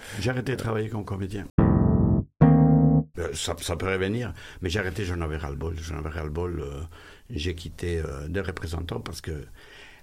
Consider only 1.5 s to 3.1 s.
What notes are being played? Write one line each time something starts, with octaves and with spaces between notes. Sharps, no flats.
G1 C2 F2 A2
D2 D#3 A#3 C4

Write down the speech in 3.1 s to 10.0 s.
Euh, ça, ça peut revenir, mais j'ai arrêté, j'en avais ras-le-bol. J'en avais ras-le-bol. euh, j'ai quitté euh, des représentants parce que.